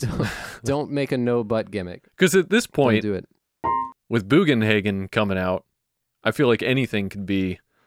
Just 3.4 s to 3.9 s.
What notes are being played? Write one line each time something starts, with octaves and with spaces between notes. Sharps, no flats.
A#5 C6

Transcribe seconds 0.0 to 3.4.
Don't don't make a no butt gimmick. Because at this Don't point, do it.